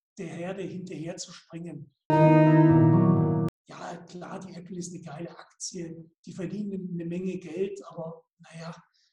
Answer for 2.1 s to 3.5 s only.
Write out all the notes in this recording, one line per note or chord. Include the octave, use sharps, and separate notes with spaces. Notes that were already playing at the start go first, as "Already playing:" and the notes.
Already playing: D#3 G3 D#4 E4
B3
E4
A#2
F#3
A#2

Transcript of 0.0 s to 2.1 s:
der Herde hinterher zu springen